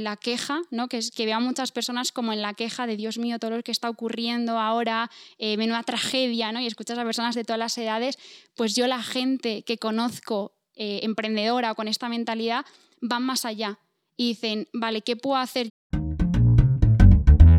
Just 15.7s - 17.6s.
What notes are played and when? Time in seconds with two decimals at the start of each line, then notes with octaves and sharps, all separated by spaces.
15.93 D#2
16.19 F3
16.34 A#1
16.58 C3
16.82 A2
17.00 F#1
17.11 D2
17.27 D2
17.40 E2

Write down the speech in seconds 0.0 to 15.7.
la queja, ¿no? que, es, que vean muchas personas como en la queja de Dios mío, todo lo que está ocurriendo ahora, eh, menuda tragedia, ¿no? y escuchas a personas de todas las edades, pues yo la gente que conozco eh, emprendedora o con esta mentalidad van más allá y dicen, vale, ¿qué puedo hacer